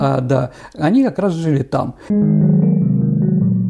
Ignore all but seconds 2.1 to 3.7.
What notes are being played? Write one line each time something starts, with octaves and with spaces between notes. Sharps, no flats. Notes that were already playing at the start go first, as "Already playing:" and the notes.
Already playing: G#3
D#3
F#3
A#3
C3
D#3
F#3
A#2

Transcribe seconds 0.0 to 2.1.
А, да, они как раз жили там.